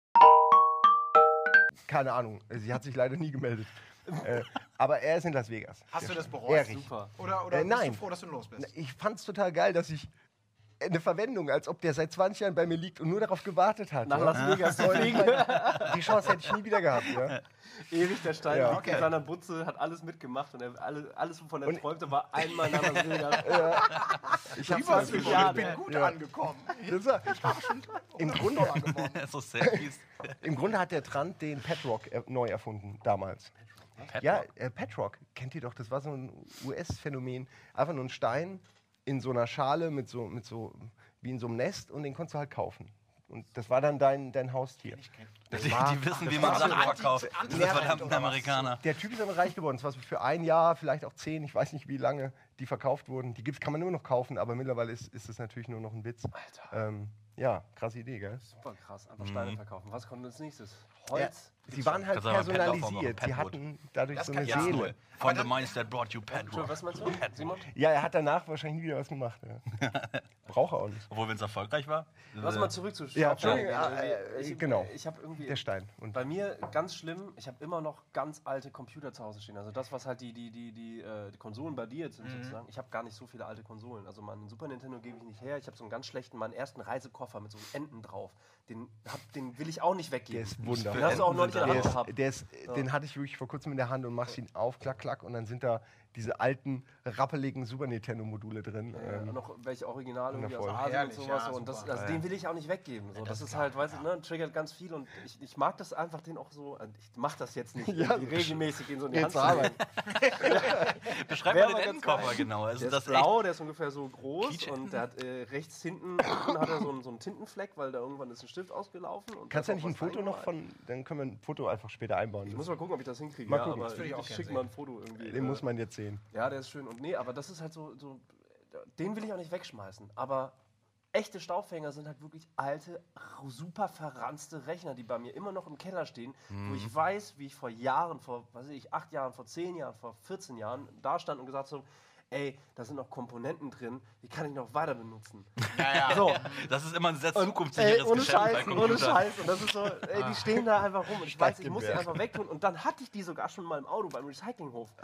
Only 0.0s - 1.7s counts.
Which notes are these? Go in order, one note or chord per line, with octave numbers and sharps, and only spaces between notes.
A#5
A#4 D#5 G5 B5
C#6
D6
A#4 D#5 G5 E6
F#6
G6